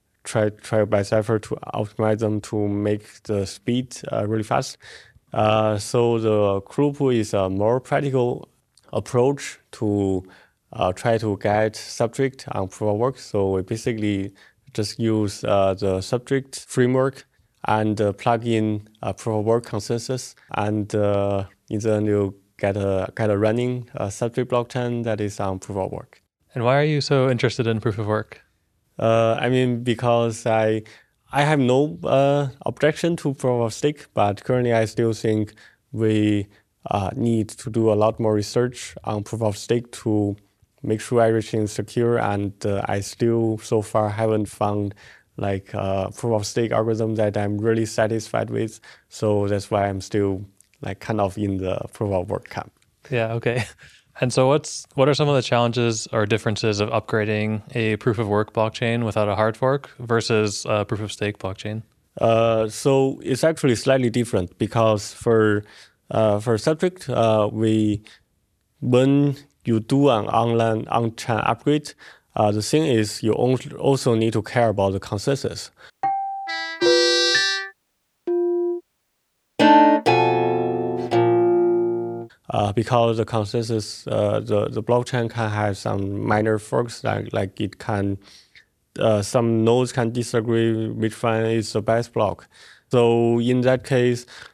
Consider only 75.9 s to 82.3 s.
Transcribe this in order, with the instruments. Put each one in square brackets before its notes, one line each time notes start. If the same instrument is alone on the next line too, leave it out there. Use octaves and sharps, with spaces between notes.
[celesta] G5
[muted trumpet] E4
[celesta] F4 B4 [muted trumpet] G4
[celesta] A6
[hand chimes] F4
[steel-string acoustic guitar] A3 D4 D#4
F2 B2 A4 G#5
A#2 F3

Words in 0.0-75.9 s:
try try by effort to optimize them to make the speed uh, really fast. Uh, so the Kulupu is a more practical approach to uh, try to guide Substrate on proof of work. So we basically just use uh, the Substrate framework and uh, plug in a proof of work consensus, and uh, in the end you get a get a running Substrate blockchain that is on proof of work. And why are you so interested in proof of work? Uh, I mean, because I I have no uh, objection to proof of stake, but currently I still think we uh, need to do a lot more research on proof of stake to make sure everything is secure. And uh, I still so far haven't found like uh, proof of stake algorithm that I'm really satisfied with. So that's why I'm still like kind of in the proof of work camp. Yeah. Okay. And so, what's what are some of the challenges or differences of upgrading a proof of work blockchain without a hard fork versus a proof of stake blockchain? Uh, so it's actually slightly different because for uh, for Substrate, uh, we when you do an online on-chain upgrade, uh, the thing is you also need to care about the consensus